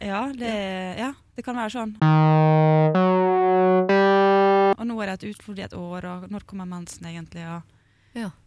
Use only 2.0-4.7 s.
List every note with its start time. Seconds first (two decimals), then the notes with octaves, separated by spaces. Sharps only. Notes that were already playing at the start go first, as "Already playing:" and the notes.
2.02 D#3
2.95 F#3
3.89 G3